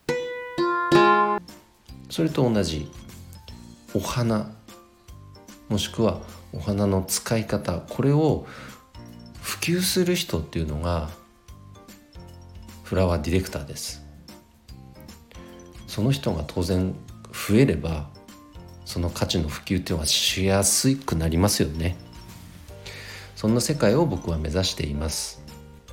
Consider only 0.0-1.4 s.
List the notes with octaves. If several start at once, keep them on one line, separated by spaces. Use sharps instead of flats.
B4
F4
G#3 F4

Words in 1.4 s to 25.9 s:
それと同じお花もしくはお花の使い方これを普及する人っていうのがフラワーディレクターです。その人が当然増えればその価値の普及っていうのはしやすくなりますよね。そんな世界を僕は目指しています。